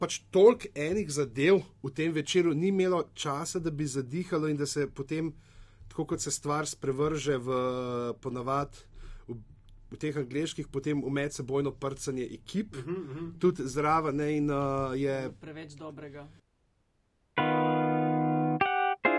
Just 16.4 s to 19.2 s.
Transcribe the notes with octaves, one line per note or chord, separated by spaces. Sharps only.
D#3 B3 F4 B4
G4 F#5
D4 E4 F4 G#4 C5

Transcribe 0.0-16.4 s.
pač toliko enih zadev v tem večeru, ni imelo časa, da bi zadihalo in da se potem, tako kot se stvar sprevrže v ponavad. V, v teh angliških, potem v medsebojno prcanje ekip, uh -huh, uh -huh. tudi zraven. Ne, in, uh, je, Preveč dobrega.